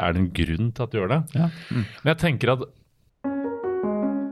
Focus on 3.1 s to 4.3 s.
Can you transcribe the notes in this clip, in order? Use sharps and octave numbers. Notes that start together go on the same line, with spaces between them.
C#4
A#4
F#4
G#3
C#4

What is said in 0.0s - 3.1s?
Er det en grunn til at du gjør det? Ja. Men jeg tenker at